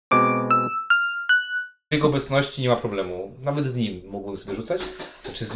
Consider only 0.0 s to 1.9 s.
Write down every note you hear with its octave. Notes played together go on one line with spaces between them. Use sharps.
B2 G#3 C4 D6
E6
F6
F#6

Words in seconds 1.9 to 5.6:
jego obecności nie ma problemu. Nawet z nim mógłbym sobie rzucać, czy z